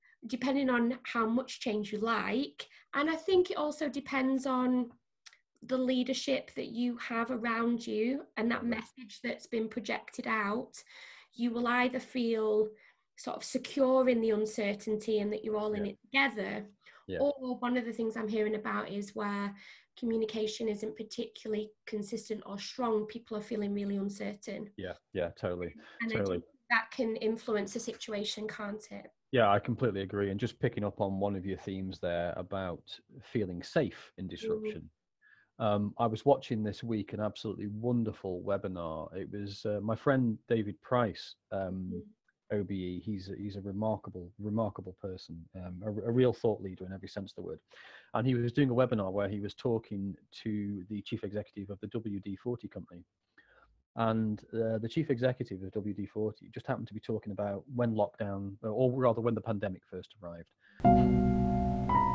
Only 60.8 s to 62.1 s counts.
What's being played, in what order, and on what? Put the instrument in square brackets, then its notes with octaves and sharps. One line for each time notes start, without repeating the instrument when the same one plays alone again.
[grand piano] C2 B2 F5
B5
A#5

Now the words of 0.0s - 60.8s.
depending on how much change you like, and I think it also depends on the leadership that you have around you and that message that's been projected out you will either feel sort of secure in the uncertainty and that you're all yeah. in it together. Yeah. Or one of the things I'm hearing about is where communication isn't particularly consistent or strong, people are feeling really uncertain. Yeah, yeah, totally. And totally. that can influence the situation, can't it? Yeah, I completely agree. And just picking up on one of your themes there about feeling safe in disruption. Mm-hmm. Um, I was watching this week an absolutely wonderful webinar. It was uh, my friend David Price, um, mm. OBE. He's a, he's a remarkable, remarkable person, um, a, a, real thought leader in every sense of the word. And he was doing a webinar where he was talking to the chief executive of the WD-40 company. And uh, the chief executive of WD-40 just happened to be talking about when lockdown, or rather when the pandemic first arrived.